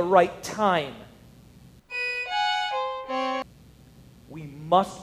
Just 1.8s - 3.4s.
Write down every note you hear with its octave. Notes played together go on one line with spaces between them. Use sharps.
B4 D#7
F#5 G#5
C5
C4 C#5